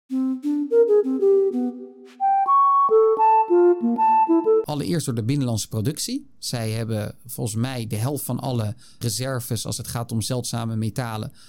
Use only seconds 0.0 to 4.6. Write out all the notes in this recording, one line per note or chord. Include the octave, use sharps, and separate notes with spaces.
C4
D4
A#4
G#4
C4
G4
B3
G5
C#6
A4
A5
F4
A#3
A5
E4
A4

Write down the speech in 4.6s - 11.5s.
Allereerst door de binnenlandse productie. Zij hebben volgens mij de helft van alle reserves als het gaat om zeldzame metalen.